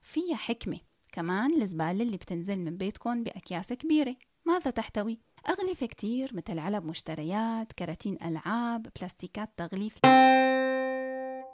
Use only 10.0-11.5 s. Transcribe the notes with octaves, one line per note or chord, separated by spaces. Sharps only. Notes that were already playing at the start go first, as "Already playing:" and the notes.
C4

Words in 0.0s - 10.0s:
فيها حكمة. كمان الزبالة اللي بتنزل من بيتكم بأكياس كبيرة. ماذا تحتوي؟ أغلفة كتير مثل علب مشتريات، كراتين ألعاب، بلاستيكات تغليف